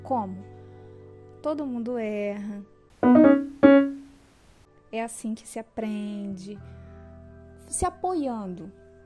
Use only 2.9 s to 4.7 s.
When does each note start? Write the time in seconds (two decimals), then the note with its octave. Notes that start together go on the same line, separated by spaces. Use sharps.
3.03 B3
3.15 D#4
3.24 C#4
3.63 C#4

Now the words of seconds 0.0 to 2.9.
Como? Todo mundo erra.